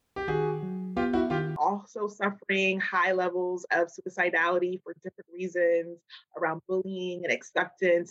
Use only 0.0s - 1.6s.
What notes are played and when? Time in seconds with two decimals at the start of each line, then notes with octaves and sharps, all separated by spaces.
0.16 G4
0.28 D#3 F#4 G#4
0.63 F#3
0.96 B3 F4 G4
1.13 E4 F#4
1.30 D#3 F4 G4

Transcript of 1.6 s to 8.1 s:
also suffering high levels of suicidality for different reasons around bullying and acceptance